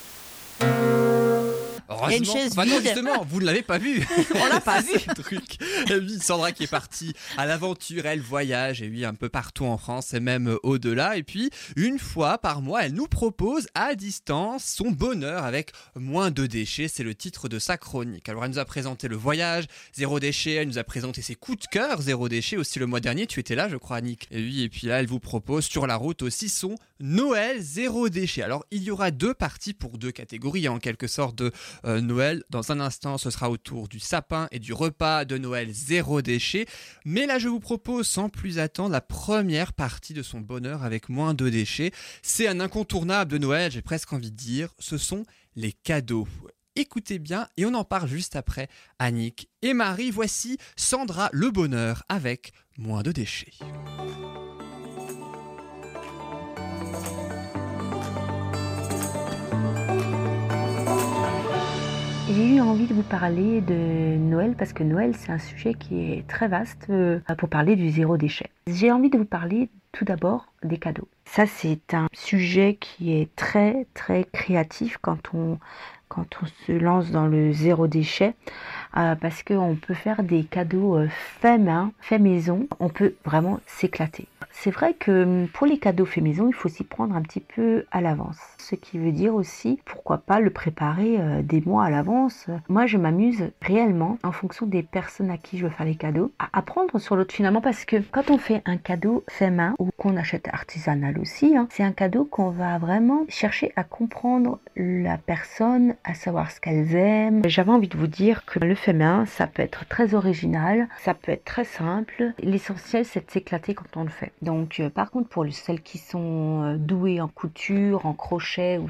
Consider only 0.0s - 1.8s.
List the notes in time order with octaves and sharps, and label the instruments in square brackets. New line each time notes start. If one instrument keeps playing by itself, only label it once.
[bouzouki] C3 [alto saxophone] A#3